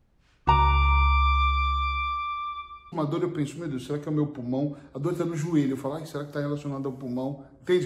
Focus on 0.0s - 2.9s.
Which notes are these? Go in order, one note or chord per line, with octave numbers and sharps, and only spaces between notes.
C#2 F#4 A#5 D6